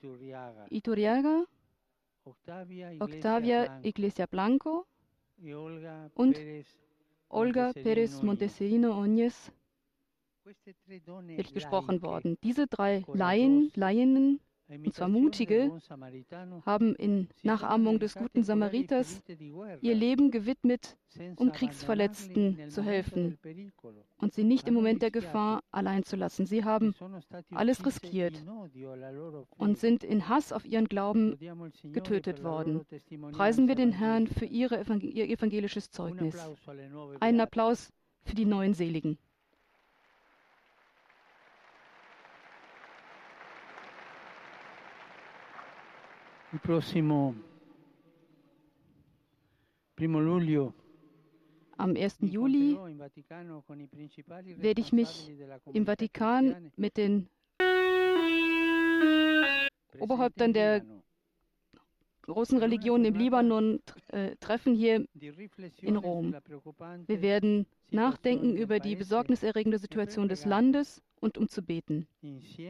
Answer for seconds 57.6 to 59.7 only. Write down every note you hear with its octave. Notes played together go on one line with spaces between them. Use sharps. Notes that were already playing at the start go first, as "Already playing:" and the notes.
Already playing: F#4
E4
D#4
C#4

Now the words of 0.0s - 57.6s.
Iturriaga, Octavia, Iglesia Blanco, Olga und Olga Pérez Montesino Montesino Oñez gesprochen worden. Diese drei Laien, Laieninnen a und zwar mutige, haben in Nachahmung des guten Samariters ihr Leben gewidmet, um Kriegsverletzten zu helfen und sie nicht im Moment der Gefahr allein zu lassen. Sie haben alles riskiert und sind in Hass auf ihren Glauben getötet worden. Preisen wir den Herrn für ihre ihr evangelisches Zeugnis. Einen. Applaus für die neuen Seligen. Il prossimo primo luglio Am 1. mi Juli principali werde ich mich im Vatikan mit den